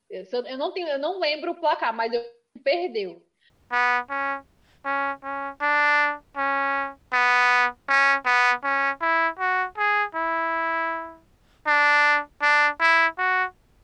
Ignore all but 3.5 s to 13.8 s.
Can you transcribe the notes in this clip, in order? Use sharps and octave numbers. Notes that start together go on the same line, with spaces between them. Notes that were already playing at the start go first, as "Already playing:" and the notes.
B3
C#4
C#4
C#4
D4
C#4
B3
C#4
B3
C#4
E4
F#4
G#4
E4
D4
D4
E4
F#4